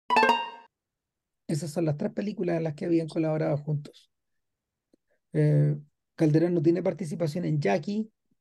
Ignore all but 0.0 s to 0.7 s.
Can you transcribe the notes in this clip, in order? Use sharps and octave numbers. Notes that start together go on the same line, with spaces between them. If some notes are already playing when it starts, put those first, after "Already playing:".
B5
A5
C5
A#5